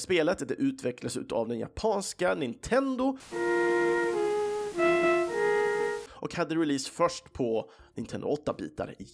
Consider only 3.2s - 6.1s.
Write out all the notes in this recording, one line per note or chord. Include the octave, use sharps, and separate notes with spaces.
F4 A#4
G#4
F4 E5
G#4 A#4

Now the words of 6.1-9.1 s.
och hade release först på Nintendo 8-bitar i